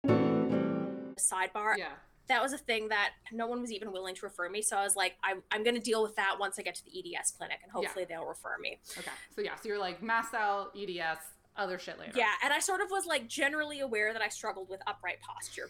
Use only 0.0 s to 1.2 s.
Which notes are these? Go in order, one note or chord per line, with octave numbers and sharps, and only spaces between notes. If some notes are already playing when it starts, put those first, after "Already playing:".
C#4
E3 A3 C4 D4 F#4
E3 G3 C4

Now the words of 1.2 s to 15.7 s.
sidebar. Yeah. That was a thing that no one was even willing to refer me. So I was like, I'm, I'm going to deal with that once I get to the EDS clinic, and hopefully they'll refer me. Okay. So yeah, so you're like mast cell, EDS, other shit later. Yeah, and I sort of was like generally aware that I struggled with upright posture,